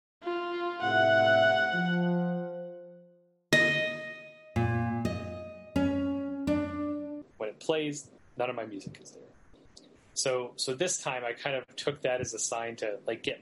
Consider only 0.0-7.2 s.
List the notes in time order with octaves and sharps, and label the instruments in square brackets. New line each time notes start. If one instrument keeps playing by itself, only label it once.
[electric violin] F4
[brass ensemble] A2 C3 E5 [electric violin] F#5
[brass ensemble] F3
[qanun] D#5
[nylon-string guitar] A#2
D#5
C#4
D4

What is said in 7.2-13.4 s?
When it plays, none of my music is there. So so this time I kind of took that as a sign to like get